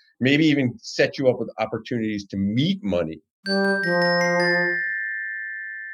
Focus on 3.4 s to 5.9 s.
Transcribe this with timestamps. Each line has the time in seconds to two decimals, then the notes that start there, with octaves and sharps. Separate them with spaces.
3.45 G3 G6
3.64 G6
3.83 F3 A#6
4.02 A#6
4.21 C7
4.40 A6